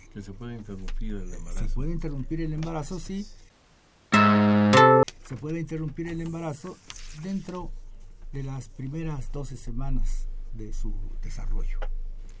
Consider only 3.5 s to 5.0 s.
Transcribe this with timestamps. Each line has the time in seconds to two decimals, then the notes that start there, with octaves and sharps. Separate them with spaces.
4.14 G#2 E5
4.73 C3 A4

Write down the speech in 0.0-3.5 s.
Que se puede interrumpir el embarazo. Se puede interrumpir el embarazo, sí.